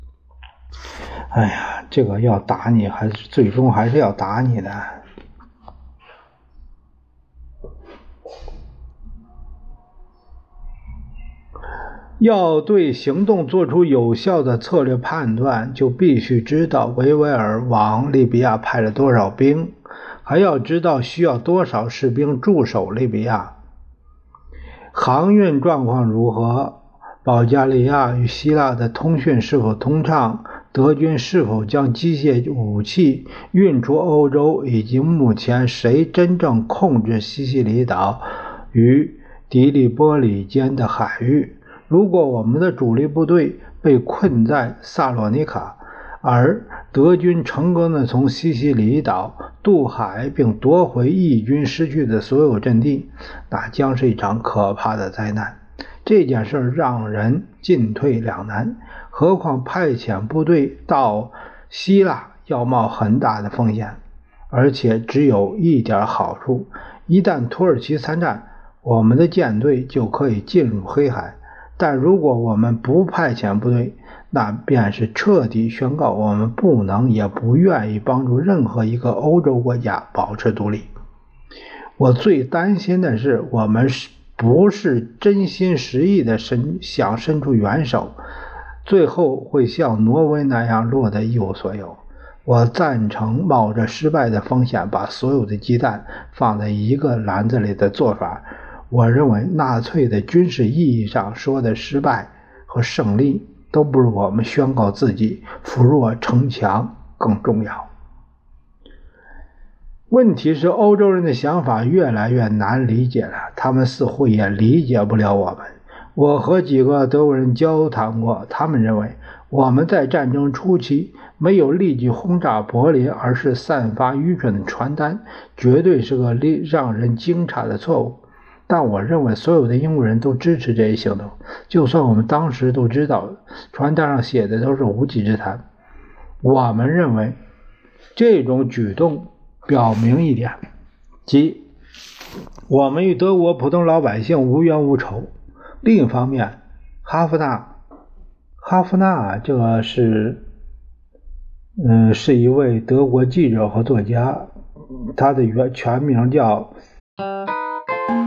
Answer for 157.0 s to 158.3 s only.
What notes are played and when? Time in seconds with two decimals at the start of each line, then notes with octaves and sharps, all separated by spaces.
157.19 G3
157.47 D#4 B4
157.89 F4 A4 C5
158.08 A#3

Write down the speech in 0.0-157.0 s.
哎呀，这个要打你，还是最终还是要打你的。要对行动做出有效的策略判断，就必须知道维维尔往利比亚派了多少兵，还要知道需要多少士兵驻守利比亚，航运状况如何，保加利亚与希腊的通讯是否通畅，德军是否将机械武器运出欧洲，以及目前谁真正控制西西里岛与迪利波里间的海域。如果我们的主力部队被困在萨洛尼卡，而德军成功的从西西里岛渡海并夺回义军失去的所有阵地，那将是一场可怕的灾难。这件事让人进退两难。何况派遣部队到希腊要冒很大的风险，而且只有一点好处：一旦土耳其参战，我们的舰队就可以进入黑海。但如果我们不派遣部队，那便是彻底宣告我们不能也不愿意帮助任何一个欧洲国家保持独立。我最担心的是，我们是不是真心实意的伸想伸出援手，最后会像挪威那样落得一无所有。我赞成冒着失败的风险，把所有的鸡蛋放在一个篮子里的做法。我认为纳粹的军事意义上说的失败和胜利，都不如我们宣告自己扶弱城墙更重要。问题是，欧洲人的想法越来越难理解了，他们似乎也理解不了我们。我和几个德国人交谈过，他们认为我们在战争初期没有立即轰炸柏林，而是散发愚蠢的传单，绝对是个令让人惊诧的错误。但我认为所有的英国人都支持这一行动，就算我们当时都知道传单上写的都是无稽之谈。我们认为这种举动表明一点，即我们与德国普通老百姓无冤无仇。另一方面，哈夫纳，哈夫纳这个是，嗯，是一位德国记者和作家，他的原全名叫。